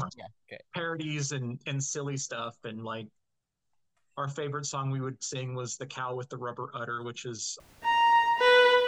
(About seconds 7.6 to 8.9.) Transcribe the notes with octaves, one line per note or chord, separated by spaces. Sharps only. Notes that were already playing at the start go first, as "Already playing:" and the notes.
A#5
B4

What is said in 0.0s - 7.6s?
Yeah. Okay. parodies and and silly stuff and like our favorite song we would sing was the cow with the rubber udder which is